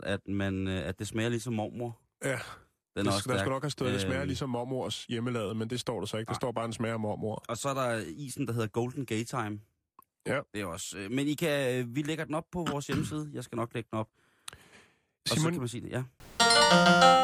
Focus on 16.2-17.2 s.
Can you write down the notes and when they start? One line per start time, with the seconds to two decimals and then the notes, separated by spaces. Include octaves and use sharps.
16.40 A#3 A#5
16.50 C6
16.55 D4
16.62 A#5
16.71 F3
16.86 F3
17.02 C4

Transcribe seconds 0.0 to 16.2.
at, man, øh, at det smager ligesom mormor. Ja, Den det, der også skulle stærk. nok have stået, det smager Øh, ligesom mormors hjemmelavet, men det står der så ikke. Der Nej. står bare, den smager af mormor. Og så er der isen, der hedder Golden Gay Time. Ja. Det er også... øh, Men I kan, øh, vi lægger den op på vores hjemmeside. Jeg skal nok lægge den op. Og så Simon, kan man sige det, ja.